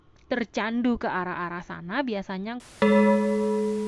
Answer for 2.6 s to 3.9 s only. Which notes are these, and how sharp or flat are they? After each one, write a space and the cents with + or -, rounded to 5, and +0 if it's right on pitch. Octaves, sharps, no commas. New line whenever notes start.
G#3 +0 A4 -45